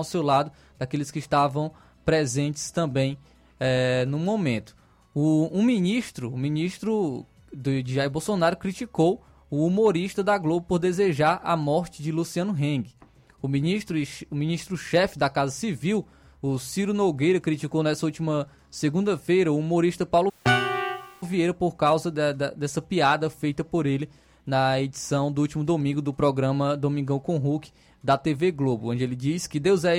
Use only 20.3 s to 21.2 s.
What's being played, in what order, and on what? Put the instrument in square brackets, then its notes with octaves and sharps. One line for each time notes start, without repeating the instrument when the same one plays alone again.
[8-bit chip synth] B2 F#5 F#6 [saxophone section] F#4 G4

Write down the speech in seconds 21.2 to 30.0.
Vieira por causa da, da, dessa piada feita por ele na edição do último domingo do programa Domingão com Hulk da TV Globo, onde ele diz que Deus é